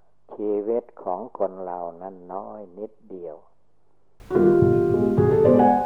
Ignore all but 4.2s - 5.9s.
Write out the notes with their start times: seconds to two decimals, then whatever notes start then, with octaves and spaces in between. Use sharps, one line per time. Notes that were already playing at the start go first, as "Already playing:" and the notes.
4.30 F#4
4.35 D#3 G3 A#3 F4 G4
4.61 B1
4.89 B2 G#3
5.17 B1 F#4 G#4
5.31 G4 A4
5.44 B2 G#3 C5 D5
5.59 F#5 G#5